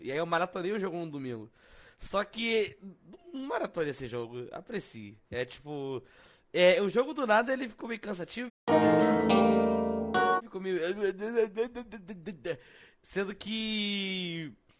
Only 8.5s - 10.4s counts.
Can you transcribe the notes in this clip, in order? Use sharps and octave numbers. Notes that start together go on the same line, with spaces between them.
A1 D#4 A#4
F2 F3 A4
E2 A3 C#4
G3 A#3
C#4 F#4 A#4